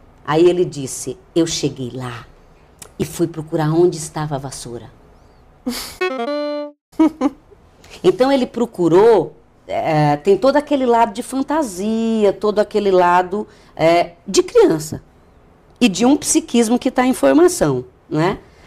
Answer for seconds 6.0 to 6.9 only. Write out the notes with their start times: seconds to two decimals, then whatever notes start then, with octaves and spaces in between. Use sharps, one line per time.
6.01 F#4
6.10 C4
6.18 A#3
6.27 D4